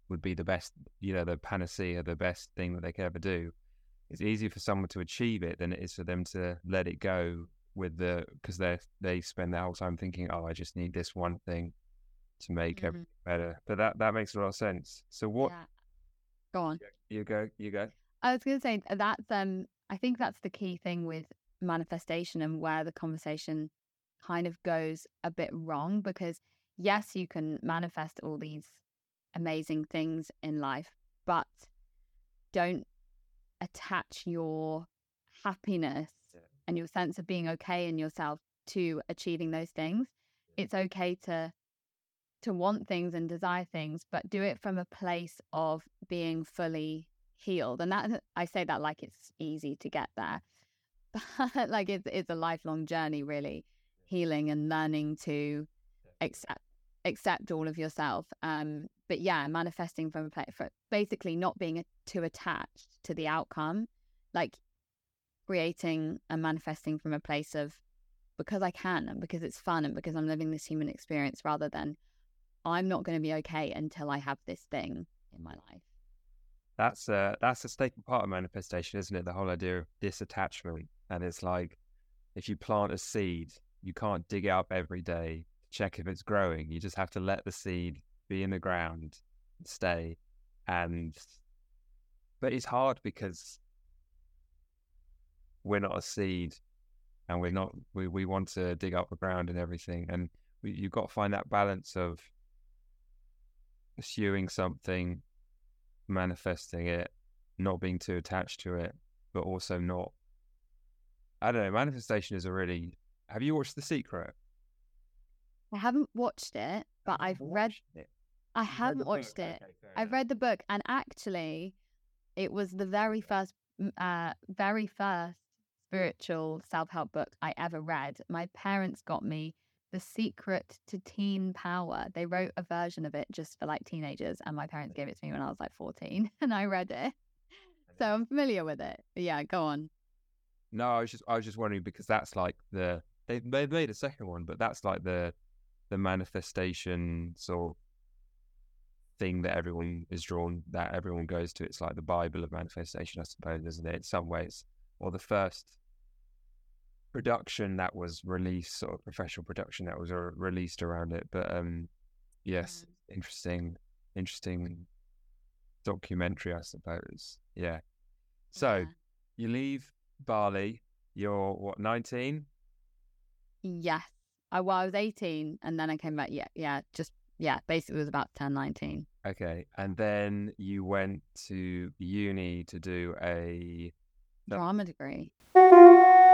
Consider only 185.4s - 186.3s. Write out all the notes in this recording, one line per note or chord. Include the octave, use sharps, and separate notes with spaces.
F#4
F4
F#4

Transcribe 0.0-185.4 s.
would be the best, you know, the panacea, the best thing that they could ever do, it's easier for someone to achieve it than it is for them to let it go with the because they they spend their whole time thinking, oh, I just need this one thing to make Mhm. everything better. But that that makes a lot of sense. So what Yeah. Go on. you go, you go. I was going to say that's um I think that's the key thing with manifestation and where the conversation kind of goes a bit wrong because yes, you can manifest all these amazing things in life, but don't attach your happiness and your sense of being okay in yourself to achieving those things. It's okay to to want things and desire things, but do it from a place of being fully healed. And that I say that like it's easy to get there, but like it's it's a lifelong journey, really, healing and learning to accept accept all of yourself. Um, but yeah, manifesting from a place for basically not being too attached to the outcome, like creating and manifesting from a place of because I can and because it's fun and because I'm living this human experience rather than I'm not going to be okay until I have this thing in my life. That's a that's a staple part of manifestation, isn't it? The whole idea of disattachment, and it's like if you plant a seed, you can't dig it up every day check if it's growing. You just have to let the seed be in the ground, stay, and but it's hard because we're not a seed, and we're not we we want to dig up the ground and everything, and we, you've got to find that balance of pursuing something manifesting it, not being too attached to it, but also not. I don't know. Manifestation is a really. Have you watched The Secret? I haven't watched it, but I've read. It. I read haven't the watched it. Okay, I've read the book, and actually, it was the very first, uh, very first spiritual self-help book I ever read. My parents got me The Secret to Teen Power. They wrote a version of it just for like teenagers, and my parents gave it to me when I was like 14, and I read it. So I'm familiar with it. But yeah, go on. No, I was just I was just wondering because that's like the they they made a second one, but that's like the the manifestation sort of thing that everyone is drawn that everyone goes to. It's like the Bible of manifestation, I suppose, isn't it? In some ways, or the first production that was released, sort of professional production that was uh, released around it. But um, yes, interesting, interesting documentary, I suppose. Yeah. So Yeah. you leave Bali. You're what, 19? Yes. I, well, I was 18 and then I came back. Yeah. Yeah. Just, yeah. Basically, it was about 10, 19. Okay. And then you went to uni to do a Drama degree.